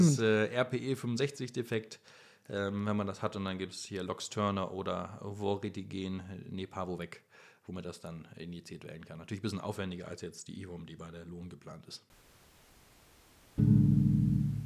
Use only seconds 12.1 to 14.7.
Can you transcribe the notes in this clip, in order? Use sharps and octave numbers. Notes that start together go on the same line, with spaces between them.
B1 A2 D3 G#3